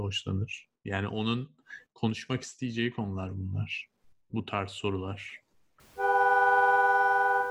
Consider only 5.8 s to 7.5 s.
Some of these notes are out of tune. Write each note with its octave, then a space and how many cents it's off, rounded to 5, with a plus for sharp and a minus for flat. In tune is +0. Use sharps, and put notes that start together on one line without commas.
G4 +40 B4 +0 G5 +0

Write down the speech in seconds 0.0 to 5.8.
hoşlanır. Yani onun konuşmak isteyeceği konular bunlar. Bu tarz sorular.